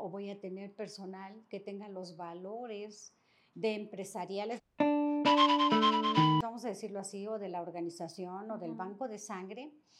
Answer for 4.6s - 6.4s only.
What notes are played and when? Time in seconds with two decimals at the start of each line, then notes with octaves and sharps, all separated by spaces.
4.80 D4
5.26 D4 B5
5.37 C6
5.48 B5
5.58 C6
5.70 A3 B5
5.81 C6
5.92 B5
6.03 C6
6.14 D#3 B5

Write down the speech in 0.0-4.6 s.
o voy a tener personal que tenga los valores de empresariales,